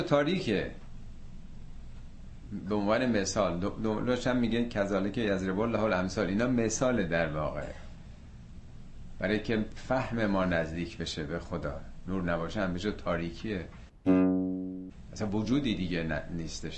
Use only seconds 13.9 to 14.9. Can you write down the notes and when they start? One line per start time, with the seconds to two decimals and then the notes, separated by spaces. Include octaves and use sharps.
14.06 F#2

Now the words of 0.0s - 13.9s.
تاریکه. به عنوان مثال دومش هم میگه کذالک یضرب الله الامثال. اینا مثال در واقع. برای که فهم ما نزدیک بشه به خدا. نور نباشه جا تاریکیه.